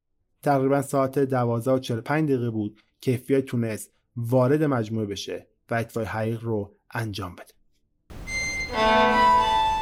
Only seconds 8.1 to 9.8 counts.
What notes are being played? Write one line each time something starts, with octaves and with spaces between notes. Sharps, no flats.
C7
A3 B3
B5
A5